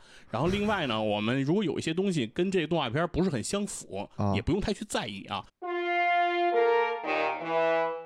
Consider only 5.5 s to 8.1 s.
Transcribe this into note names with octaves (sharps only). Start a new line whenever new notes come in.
F4
A#3 A4 A#4
D#2 A#2 D#3
E3